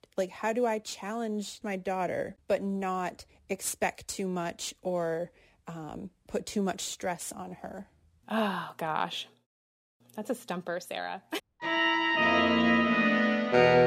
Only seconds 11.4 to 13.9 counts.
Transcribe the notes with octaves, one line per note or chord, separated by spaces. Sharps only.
E4 A#5
F2 A#3 E4 D#5
D#5
A3 B3 D4
E2 B2 A#4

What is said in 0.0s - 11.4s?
like, how do I challenge my daughter but not expect too much or um, put too much stress on her? Oh gosh. That's a stumper, Sarah.